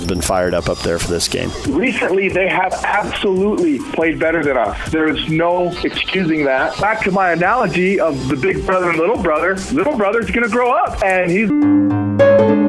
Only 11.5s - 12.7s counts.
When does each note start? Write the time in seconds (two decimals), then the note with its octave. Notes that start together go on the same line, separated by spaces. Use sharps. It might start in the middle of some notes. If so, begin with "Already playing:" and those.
Already playing: D4
11.62 G#2
11.90 G#2
12.19 G#3 C#5
12.39 A4
12.48 D4